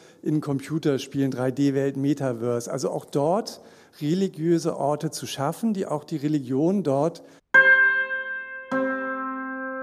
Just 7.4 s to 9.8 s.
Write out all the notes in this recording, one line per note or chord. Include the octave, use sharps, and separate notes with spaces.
C5
C4